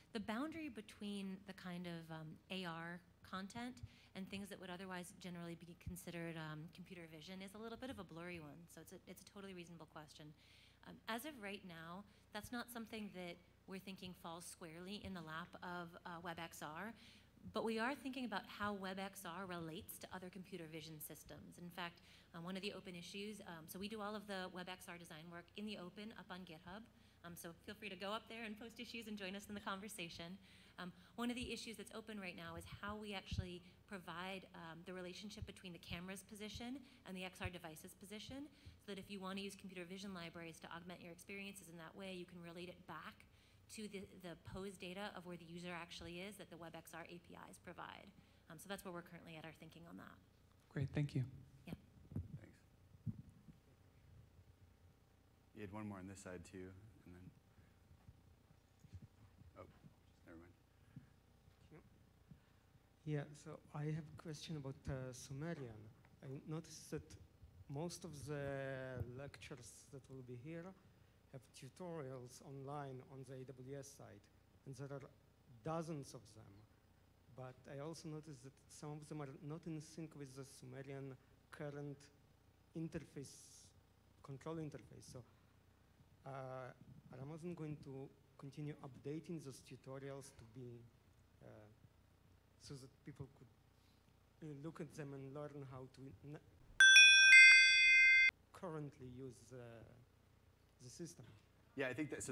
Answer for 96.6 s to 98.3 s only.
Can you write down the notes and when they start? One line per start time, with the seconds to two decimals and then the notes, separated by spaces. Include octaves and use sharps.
96.80 G6
96.96 D#7
97.32 C7
97.52 G6